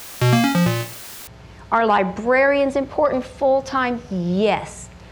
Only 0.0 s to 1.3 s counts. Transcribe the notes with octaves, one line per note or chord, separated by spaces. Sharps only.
B2
A#3
C#4
F3
A#2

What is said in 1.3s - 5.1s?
Are librarians important full time? Yes.